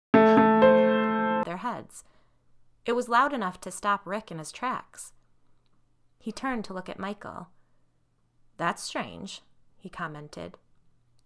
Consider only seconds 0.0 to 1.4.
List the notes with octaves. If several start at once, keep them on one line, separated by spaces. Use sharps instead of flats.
A3
A3
C5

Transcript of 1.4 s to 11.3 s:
their heads. It was loud enough to stop Rick in his tracks. He turned to look at Michael. That's strange, he commented.